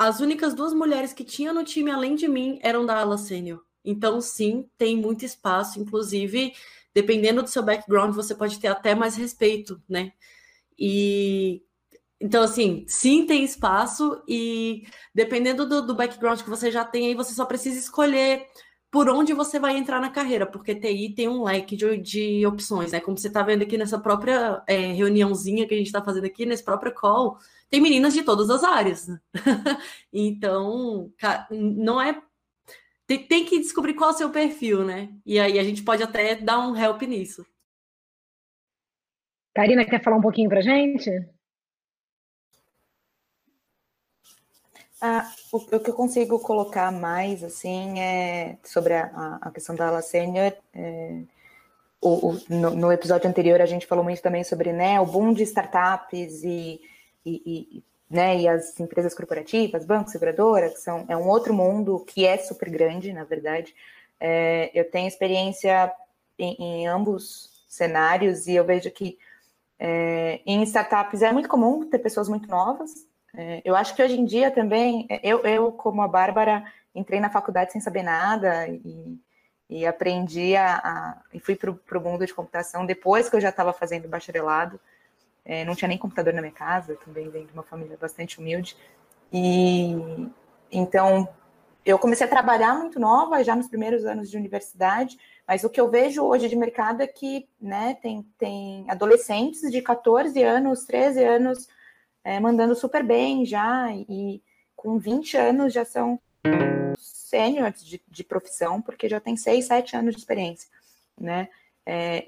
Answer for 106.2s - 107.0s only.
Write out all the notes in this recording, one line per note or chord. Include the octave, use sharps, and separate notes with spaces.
D#3
F3
C#3